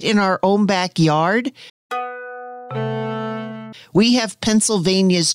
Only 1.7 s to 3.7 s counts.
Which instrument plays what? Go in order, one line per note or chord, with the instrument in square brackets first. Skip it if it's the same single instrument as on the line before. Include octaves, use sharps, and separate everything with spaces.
[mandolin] B3
[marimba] C3 [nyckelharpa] A3 A4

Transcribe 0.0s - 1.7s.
in our own backyard,